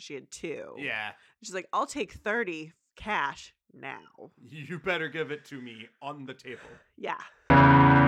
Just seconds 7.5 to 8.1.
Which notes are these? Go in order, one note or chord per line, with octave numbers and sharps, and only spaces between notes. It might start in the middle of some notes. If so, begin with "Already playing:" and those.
Already playing: E2 C#3 E3 B3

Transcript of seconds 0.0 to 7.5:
She had two. yeah, She's like, I'll take 30 cash now. you better give it to me on the table. Yeah.